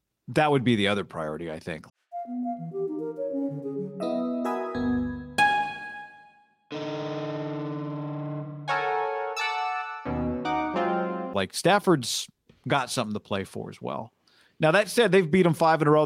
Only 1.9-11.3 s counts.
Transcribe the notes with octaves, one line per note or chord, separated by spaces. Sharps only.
F5
B3
F5
E3
G4
D#4
A#4
C#5
C#4
D3
G#4
F#3
B3 E4 D#5 E5
F#4 A#4 E5 G#5 B5 D#6
G1 D2 B3 G#6
G#5
D3 D#4
A4 A#4 C#5 F#5 G#5
F#5 A5 D6 E6
D#2 B2 C#4
D#4 F#5 D6
F#3 G#3 C4 F4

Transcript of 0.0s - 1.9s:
that would be the other priority, I think.